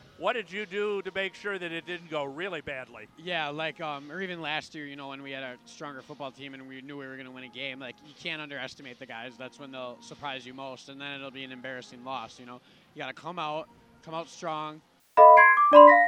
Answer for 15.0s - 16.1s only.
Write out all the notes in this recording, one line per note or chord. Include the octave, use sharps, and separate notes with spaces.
A4 D#5 F5 B5
C6 G#6 C7 D7
D6
D4 D5 B5 C6
F5 A#6 B6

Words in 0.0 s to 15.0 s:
What did you do to make sure that it didn't go really badly? Yeah, like um, or even last year, you know, when we had a stronger football team and we knew we were going to win a game, like you can't underestimate the guys. That's when they'll surprise you most, and then it'll be an embarrassing loss. You know, you got to come out, come out strong,